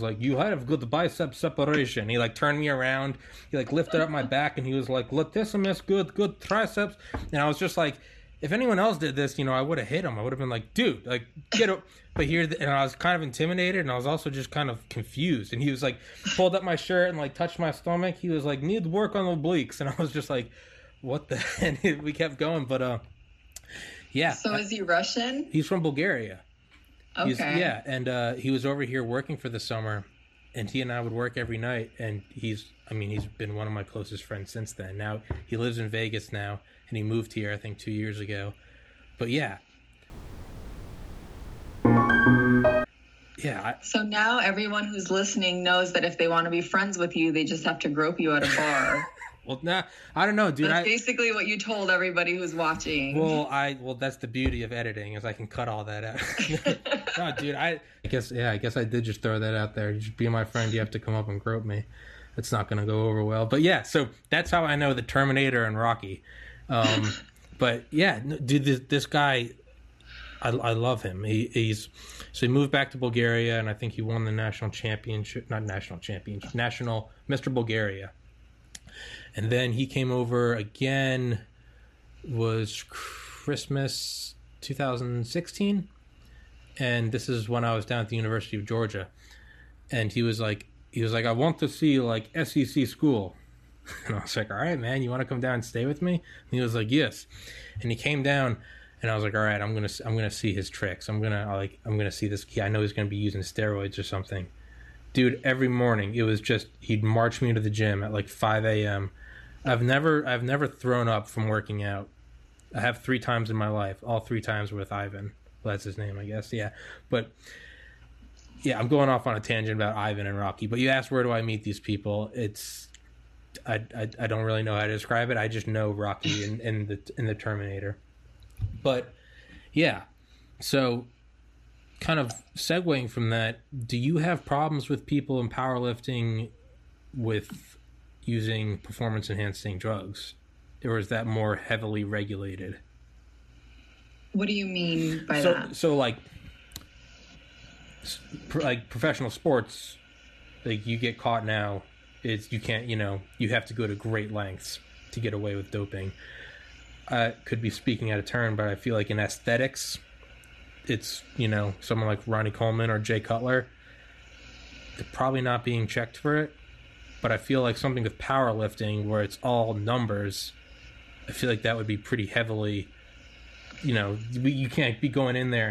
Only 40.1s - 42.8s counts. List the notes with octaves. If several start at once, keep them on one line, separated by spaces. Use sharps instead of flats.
A#2
C#6
G6
B2
D#5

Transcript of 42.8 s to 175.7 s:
yeah, I, So now everyone who's listening knows that if they want to be friends with you, they just have to grope you at a bar. well, nah, I don't know, dude. That's I basically what you told everybody who's watching. well, I well, that's the beauty of editing is I can cut all that out. no, dude, I, I guess yeah, I guess I did just throw that out there. You should be my friend. You have to come up and grope me. It's not going to go over well. But yeah, so that's how I know the Terminator and Rocky. Um, but yeah, dude, this, this guy, I, I love him. He, he's so he moved back to Bulgaria, and I think he won the national championship, not national championship, national Mr. Bulgaria. And then he came over again. Was Christmas 2016, and this is when I was down at the University of Georgia, and he was like, he was like, I want to see like SEC school. And I was like, all right, man, you want to come down and stay with me? And he was like, yes. And he came down, and I was like, all right, I'm gonna, I'm gonna see his tricks. I'm gonna, like, I'm gonna see this. Key. I know he's gonna be using steroids or something. Dude, every morning it was just he'd march me to the gym at like 5 a.m. I've never, I've never thrown up from working out. I have three times in my life. All three times with Ivan. Well, that's his name, I guess. Yeah, but yeah, I'm going off on a tangent about Ivan and Rocky, but you asked where do I meet these people? It's I, I, I don't really know how to describe it. I just know Rocky in the in the Terminator. But yeah, so kind of segueing from that, do you have problems with people in powerlifting with using performance enhancing drugs, or is that more heavily regulated? What do you mean by so, that? So like like professional sports, like you get caught now, it's you can't you know you have to go to great lengths to get away with doping. I could be speaking out of turn, but I feel like in aesthetics, it's you know someone like Ronnie Coleman or Jay Cutler, they're probably not being checked for it. But I feel like something with powerlifting where it's all numbers, I feel like that would be pretty heavily, you know, you can't be going in there